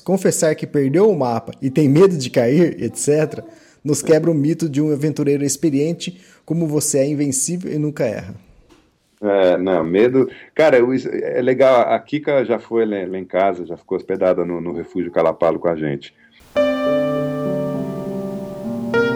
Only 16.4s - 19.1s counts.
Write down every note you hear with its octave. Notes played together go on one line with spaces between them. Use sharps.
C4 D5
D3
D3
F#3
C2
G3
G3
A#2
C3 A#4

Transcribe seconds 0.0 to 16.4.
Confessar que perdeu o mapa e tem medo de cair, etc., nos quebra o mito de um aventureiro experiente como você é invencível e nunca erra. É, não, medo. Cara, é legal. A Kika já foi lá em casa, já ficou hospedada no, no Refúgio Calapalo com a gente.